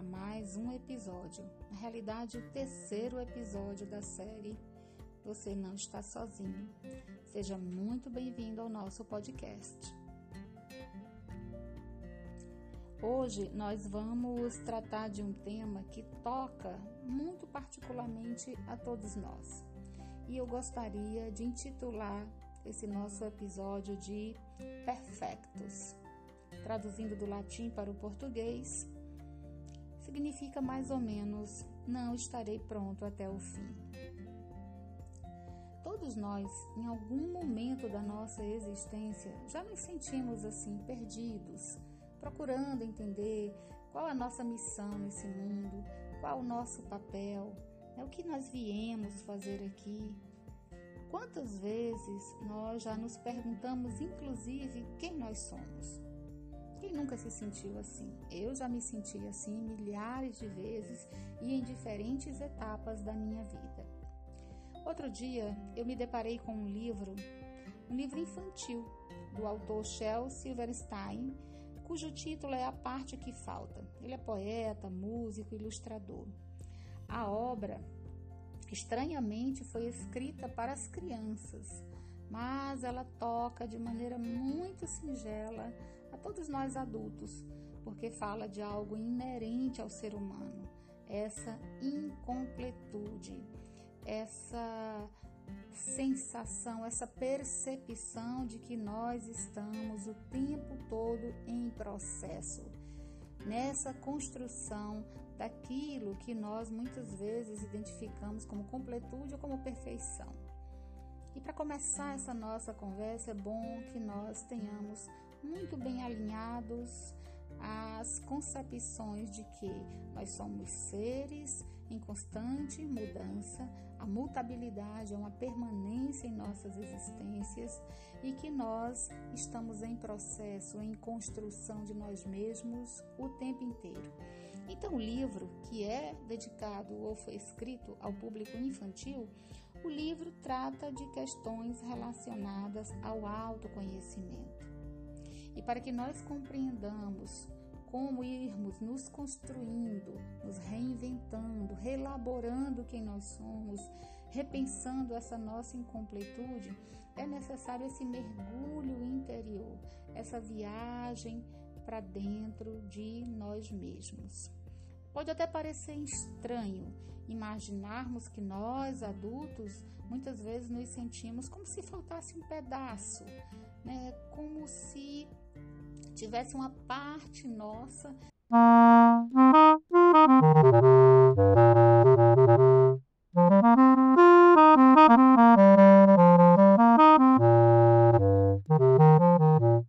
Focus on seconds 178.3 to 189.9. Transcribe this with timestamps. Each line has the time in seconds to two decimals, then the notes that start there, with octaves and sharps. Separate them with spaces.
178.53 A#3
179.34 C4
179.53 D#4
179.93 F4
180.13 D#4
180.27 C4
180.41 D#3
180.54 D#3
180.63 C3
180.72 A#2
180.81 C3
181.35 G2
181.55 A#2
181.74 A#2
182.04 C3
182.15 A#2
182.36 C3
182.46 A#2
182.57 C3
183.36 F3
183.50 G3
183.62 A#3
183.76 C4
183.96 C4
184.16 F4
184.56 D#4
184.76 C4
184.96 D#4
185.09 A#3
185.17 C4
185.37 A#3
185.57 G3
185.77 G3
186.07 G3
186.17 F3
186.37 F3
186.57 G3
186.78 A#3
186.98 D#4
187.18 C4
187.38 A#2
188.12 A#2
188.18 G2
188.70 D#3
188.79 C3
188.98 D#3
189.19 F3
189.39 D#3
189.59 A#2